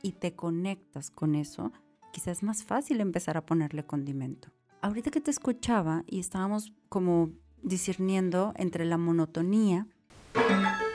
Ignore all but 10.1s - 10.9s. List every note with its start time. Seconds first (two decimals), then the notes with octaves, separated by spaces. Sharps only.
10.35 B1 A3 B3 A#4 B5 G#6
10.49 G3 E6
10.62 A5 G#6 A6
10.79 A4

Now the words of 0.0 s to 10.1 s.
y te conectas con eso, quizás es más fácil empezar a ponerle condimento. Ahorita que te escuchaba y estábamos como discerniendo entre la monotonía